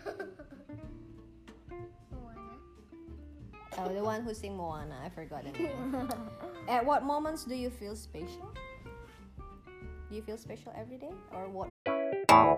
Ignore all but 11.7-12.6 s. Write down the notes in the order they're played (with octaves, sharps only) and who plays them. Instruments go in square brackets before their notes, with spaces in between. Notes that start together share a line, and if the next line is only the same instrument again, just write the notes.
[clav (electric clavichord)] C#4 E4 B4
G4
[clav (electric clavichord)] E2 A2 [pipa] E3
[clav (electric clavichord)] D2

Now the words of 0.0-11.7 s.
Moana. Oh, the one who sing Moana. I forgot the name. At what moments do you feel special? Do you feel special every day, or what